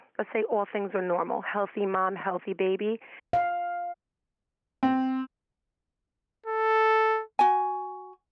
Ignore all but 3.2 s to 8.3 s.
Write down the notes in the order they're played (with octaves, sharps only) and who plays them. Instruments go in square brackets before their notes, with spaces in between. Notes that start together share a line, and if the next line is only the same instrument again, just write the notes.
[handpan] F5
[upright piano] C4
[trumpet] A4
[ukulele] F#4 G#5